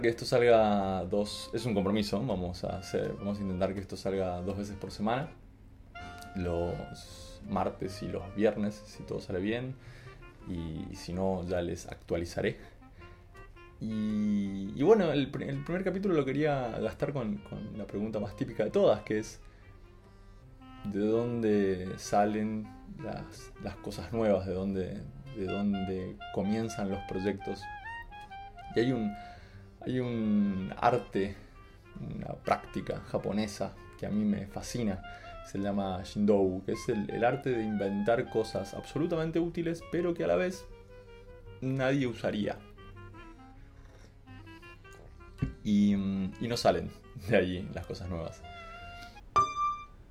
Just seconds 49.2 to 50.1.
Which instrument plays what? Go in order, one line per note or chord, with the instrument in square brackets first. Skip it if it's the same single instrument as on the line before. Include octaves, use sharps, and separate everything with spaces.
[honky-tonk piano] D6